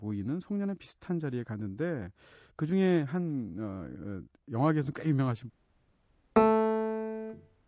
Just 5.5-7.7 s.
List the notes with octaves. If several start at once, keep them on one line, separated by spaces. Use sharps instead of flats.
A3